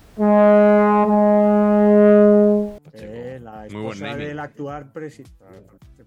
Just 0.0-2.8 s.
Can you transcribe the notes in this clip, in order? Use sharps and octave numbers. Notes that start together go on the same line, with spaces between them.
G#3
G#3